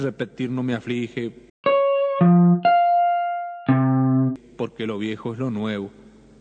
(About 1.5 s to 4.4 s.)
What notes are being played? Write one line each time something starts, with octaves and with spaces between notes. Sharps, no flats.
C#5
F3
F5
C3